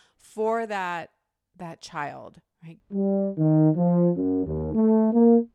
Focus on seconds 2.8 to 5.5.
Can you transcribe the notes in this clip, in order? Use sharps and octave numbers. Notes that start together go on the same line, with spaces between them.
G3
D#3
F3
F#2
D#2
A3
A#3